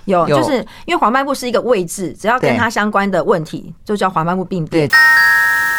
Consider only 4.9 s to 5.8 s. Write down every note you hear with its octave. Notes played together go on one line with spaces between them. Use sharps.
A#5 E6 G6 A#6
G#6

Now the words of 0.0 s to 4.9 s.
有，就是因为黄斑部是一个位置，只要跟它相关的问题就叫黄斑部病变。